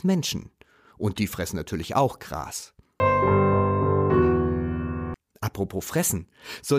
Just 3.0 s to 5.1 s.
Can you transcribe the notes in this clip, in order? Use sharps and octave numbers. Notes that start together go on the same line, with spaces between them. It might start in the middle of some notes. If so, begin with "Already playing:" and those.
Already playing: G1 C5
G2 D3 G3
G1
G2 D3 G3
E2 F#4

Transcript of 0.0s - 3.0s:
Menschen. Und die fressen natürlich auch Gras.